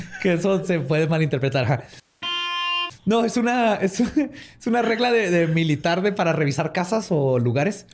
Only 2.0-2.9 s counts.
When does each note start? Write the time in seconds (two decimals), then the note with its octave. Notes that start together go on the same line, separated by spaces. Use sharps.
2.23 F4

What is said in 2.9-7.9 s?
No, es una, es, es una regla de, de militar de para revisar casas o lugares.